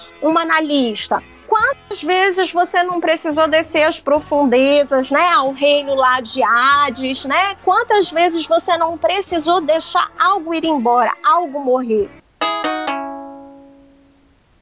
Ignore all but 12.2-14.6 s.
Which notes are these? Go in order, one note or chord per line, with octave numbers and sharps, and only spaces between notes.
E4 G#4
D#4 F#4
C#4 E4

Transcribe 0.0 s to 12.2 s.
um analista. Quantas vezes você não precisou descer as profundezas, né, ao reino lá de Hades, né? Quantas vezes você não precisou deixar algo ir embora, algo morrer?